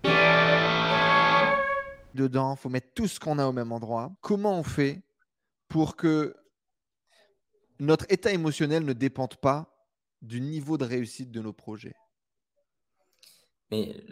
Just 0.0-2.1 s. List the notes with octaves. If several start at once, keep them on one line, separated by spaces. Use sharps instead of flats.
E3 A3 C#4 G4 D5
C#5